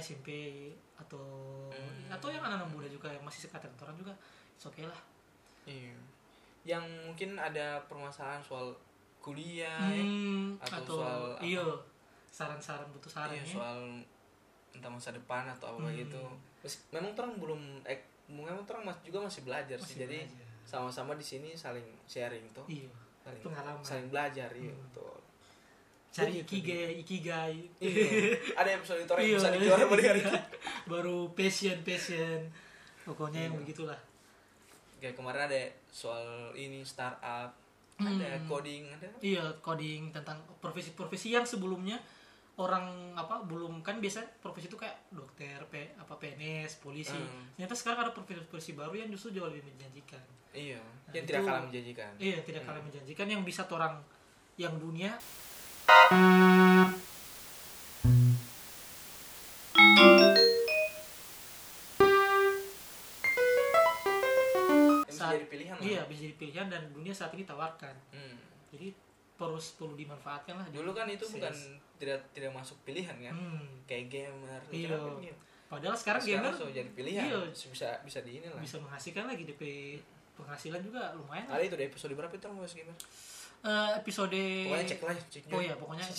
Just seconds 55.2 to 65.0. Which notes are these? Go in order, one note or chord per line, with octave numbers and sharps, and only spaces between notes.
C5 D#5 F5 F#5 A#5 B5
F#3
B2
G#3 E4
G3 C4 E4 F4 D5 D6
G4 E5
A#4
D#5
G4
C7
B4
C#5
E5
B5
G4
C5
C5
F#4
D4
D#6